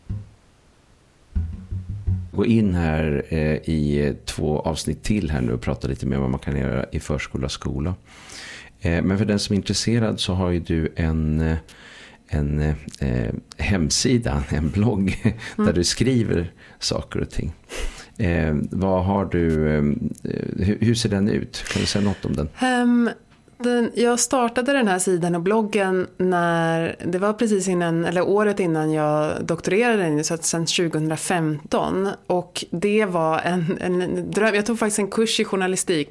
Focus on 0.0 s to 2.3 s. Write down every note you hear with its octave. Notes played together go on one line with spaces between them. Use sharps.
G#2
E2
F#2
F#2
G#2
F#2